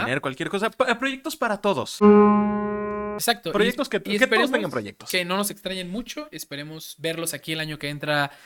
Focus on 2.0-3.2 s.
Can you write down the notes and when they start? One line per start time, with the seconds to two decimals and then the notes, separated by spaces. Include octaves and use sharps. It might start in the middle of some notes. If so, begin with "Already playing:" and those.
Already playing: G#3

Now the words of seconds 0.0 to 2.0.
tener, cualquier cosa. proyectos para todos.